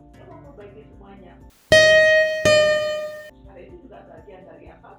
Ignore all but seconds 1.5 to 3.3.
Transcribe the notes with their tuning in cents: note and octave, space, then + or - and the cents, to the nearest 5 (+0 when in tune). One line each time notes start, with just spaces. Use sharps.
D#5 +10
D#5 -40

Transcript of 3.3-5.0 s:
Karena itu juga bagian dari apa?